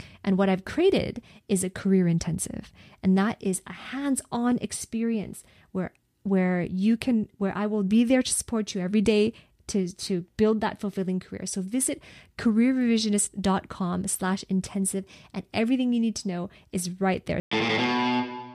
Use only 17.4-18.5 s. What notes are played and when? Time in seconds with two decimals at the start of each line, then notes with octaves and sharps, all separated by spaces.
17.53 A2
17.61 A#2
17.70 A2
17.78 B2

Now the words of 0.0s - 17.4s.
And what I've created is a career intensive. And that is a hands on experience where where you can where I will be there to support you every day to, to build that fulfilling career. So visit careerrevisionist.com slash intensive and everything you need to know is right there.